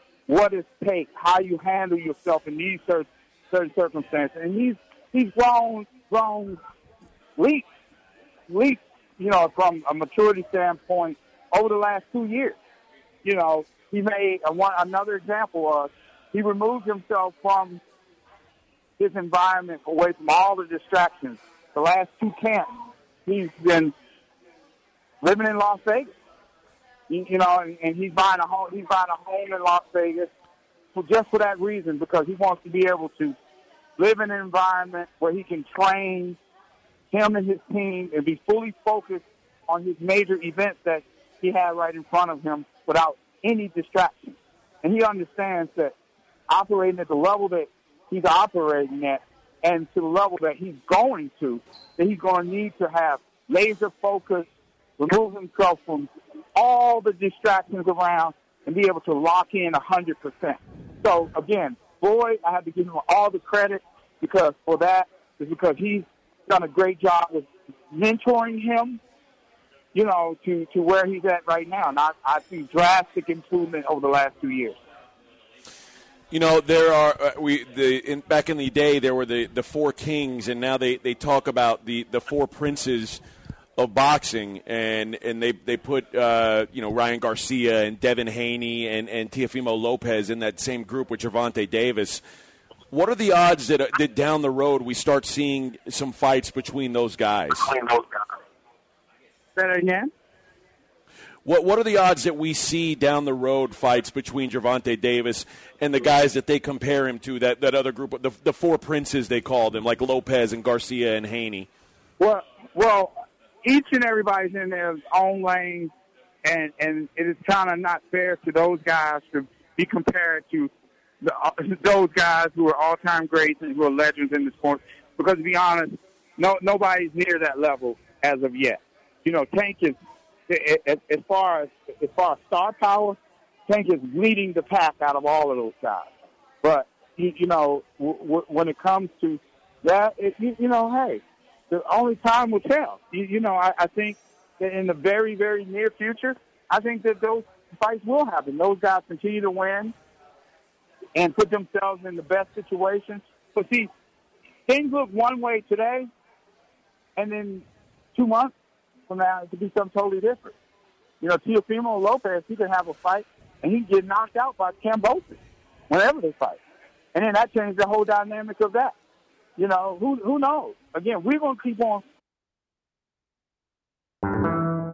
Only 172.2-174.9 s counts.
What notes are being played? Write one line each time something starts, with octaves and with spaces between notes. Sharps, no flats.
G2
A2
E3